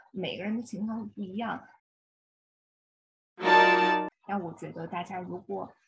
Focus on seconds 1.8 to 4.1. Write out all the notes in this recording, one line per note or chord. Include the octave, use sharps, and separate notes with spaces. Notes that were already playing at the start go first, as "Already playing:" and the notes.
F#3 D#4 F4 A#4 D5 A5